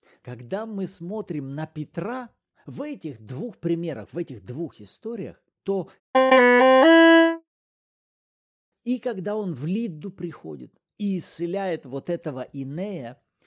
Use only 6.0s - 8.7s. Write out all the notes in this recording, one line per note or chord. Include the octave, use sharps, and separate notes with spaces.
C4
C4
B3
C4
E4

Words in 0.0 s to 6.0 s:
Когда мы смотрим на Петра, в этих двух примерах, в этих двух историях, то